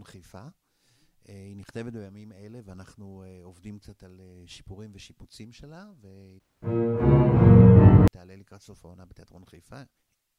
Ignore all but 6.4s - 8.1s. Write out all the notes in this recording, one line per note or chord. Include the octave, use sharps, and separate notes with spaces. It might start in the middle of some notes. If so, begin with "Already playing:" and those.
A#2
C#2 B2
F#1 E2 A#2 E3 A#3
F#1 B1 G#2 D3 D#3 F#3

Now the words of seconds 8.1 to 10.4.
תעלה לקראת סוף העונה בתיאטרון חיפה.